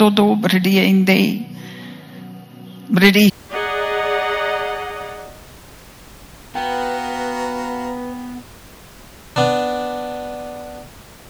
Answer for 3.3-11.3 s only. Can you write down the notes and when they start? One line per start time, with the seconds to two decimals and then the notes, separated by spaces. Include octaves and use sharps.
3.51 G#4 D5 D#5 F#5 A#5
6.55 B3 F#4 B4 F5 G5 A#5
9.36 B3 D4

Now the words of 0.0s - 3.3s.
do dobridi inde. Bridi